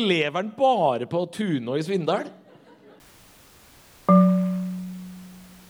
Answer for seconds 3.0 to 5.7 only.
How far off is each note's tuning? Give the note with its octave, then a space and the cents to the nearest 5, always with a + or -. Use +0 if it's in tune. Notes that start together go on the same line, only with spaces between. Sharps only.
F#3 -20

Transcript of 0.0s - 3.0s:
lever den bare på Tunå i Svindal.